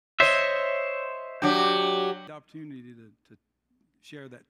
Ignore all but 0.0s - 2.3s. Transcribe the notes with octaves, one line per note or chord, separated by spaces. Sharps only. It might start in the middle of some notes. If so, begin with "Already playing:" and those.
C5 C#5 D#5 E5
F#3 D4 G4